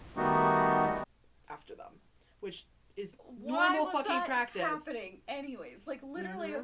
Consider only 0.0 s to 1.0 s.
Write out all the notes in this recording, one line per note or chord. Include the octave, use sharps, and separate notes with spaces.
D#3 G3 A3 B3 D#4 F#4